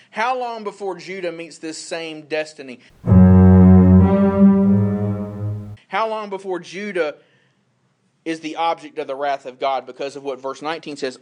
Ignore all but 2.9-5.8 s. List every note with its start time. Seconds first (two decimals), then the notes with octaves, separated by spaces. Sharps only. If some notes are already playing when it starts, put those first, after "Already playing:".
3.05 F#2
4.03 G3
4.62 G#2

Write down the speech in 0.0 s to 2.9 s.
How long before Judah meets this same destiny?